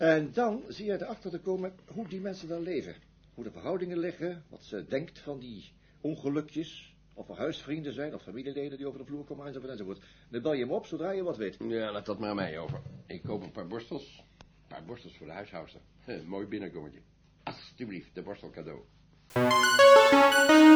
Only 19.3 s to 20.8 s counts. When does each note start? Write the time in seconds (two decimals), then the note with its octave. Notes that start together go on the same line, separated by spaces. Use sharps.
19.36 B2
19.51 C6
19.63 F#6
19.79 C#5
19.96 A4
20.12 C#4
20.32 F#6
20.49 D#4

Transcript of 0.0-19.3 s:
En dan zie je erachter te komen hoe die mensen dan leven. Hoe de verhoudingen liggen, wat ze denkt van die ongelukjes. Of er huisvrienden zijn, of familieleden die over de vloer komen, enzovoort, enzovoort. Dan bel je hem op zodra je wat weet. Ja, laat dat maar aan mij over. Ik koop een paar borstels. Een paar borstels voor de huishoudster. Heh, mooi binnenkomertje. Alsjeblieft, de borstel cadeau.